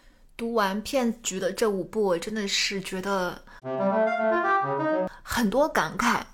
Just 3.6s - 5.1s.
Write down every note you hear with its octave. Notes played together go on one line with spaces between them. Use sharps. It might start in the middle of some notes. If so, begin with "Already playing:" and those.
C3
G3
A3
F5
A3
F4
G4
C#3
D#4
F#3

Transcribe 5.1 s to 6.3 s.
很多感慨。